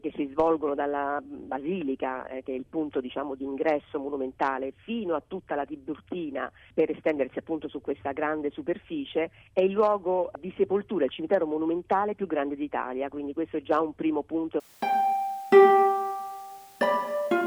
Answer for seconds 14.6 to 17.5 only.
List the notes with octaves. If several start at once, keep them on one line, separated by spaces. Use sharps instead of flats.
G5
G4
D5 B5
F4